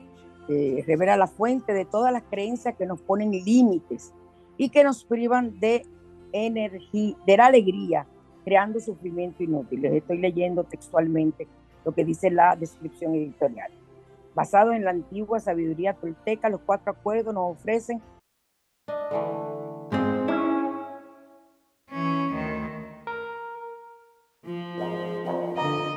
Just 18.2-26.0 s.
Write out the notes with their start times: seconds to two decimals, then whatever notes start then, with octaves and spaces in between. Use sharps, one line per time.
18.88 D4 D#5
19.11 D3 E3 A3
19.92 G#2 G#3 C4 D#4 F4
20.28 C#4 E4
21.90 E3 C#4
22.32 D2 D#3
23.07 A#4
24.46 F3 F4
24.78 G#1 G#2 G#4
25.25 C2 F2 D#3 F4
25.56 G2 D3 A#3 D#4 D#5